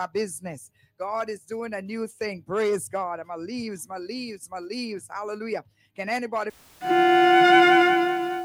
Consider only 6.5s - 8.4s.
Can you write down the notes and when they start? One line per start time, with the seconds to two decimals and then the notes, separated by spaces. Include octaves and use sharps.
6.86 F4 F#5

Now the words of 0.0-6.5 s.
my business. God is doing a new thing. Praise God. And my leaves, my leaves, my leaves. Hallelujah. Can anybody